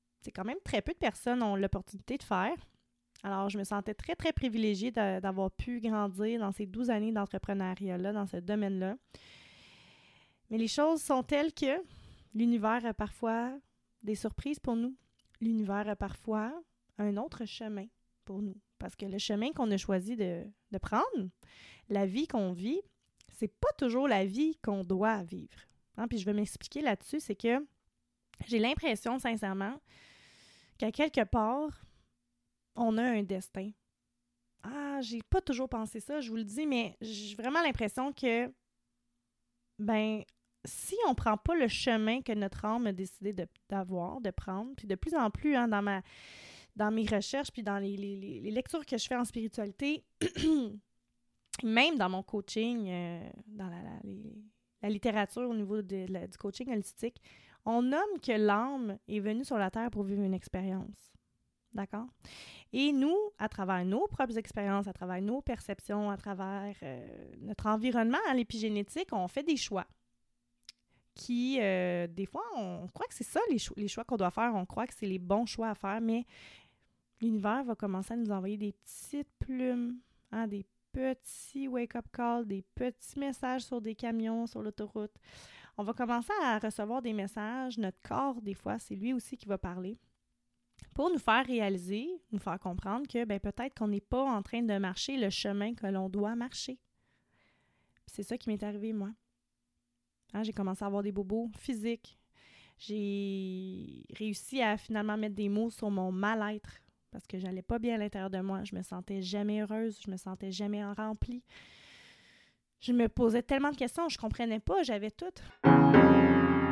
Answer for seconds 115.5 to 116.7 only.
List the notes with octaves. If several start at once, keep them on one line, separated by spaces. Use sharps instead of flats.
E2 C#3 E3
F2 C#3 G3